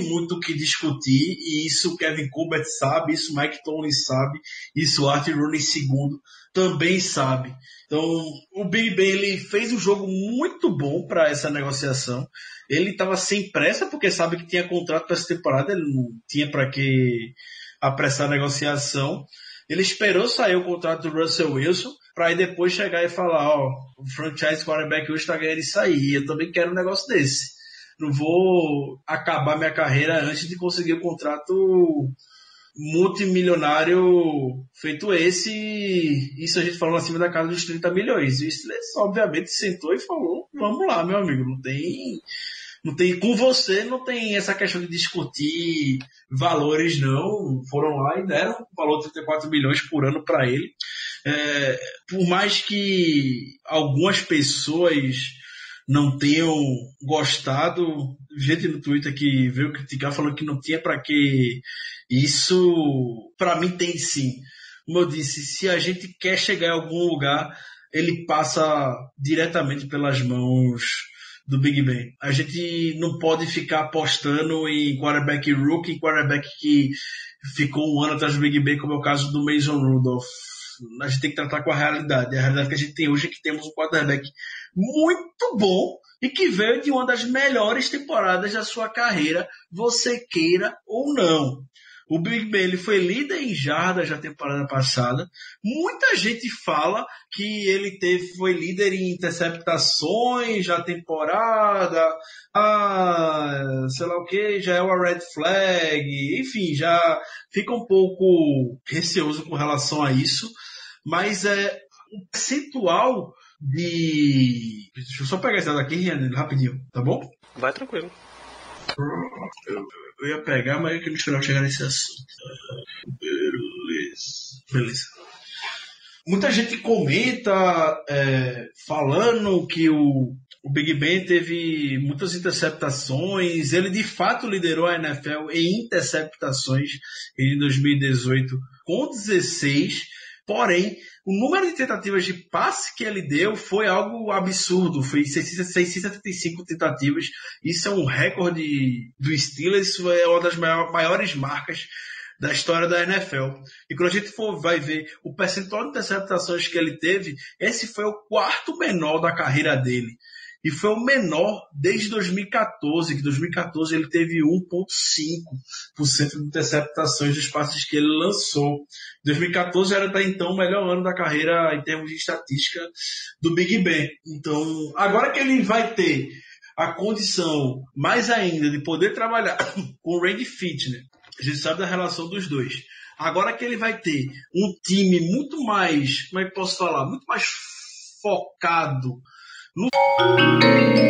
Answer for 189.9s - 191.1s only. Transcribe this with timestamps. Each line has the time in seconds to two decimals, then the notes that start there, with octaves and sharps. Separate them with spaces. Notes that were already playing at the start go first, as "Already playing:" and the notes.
189.93 C#5 G5 G#5 A#5
190.18 B2 F4 F#4
190.37 D#3 A#3 C#4 D#4 E4
190.61 A#3 C4 A4 A#4 C5 C#5
190.76 A3 D4
190.95 C5 C#5 D#5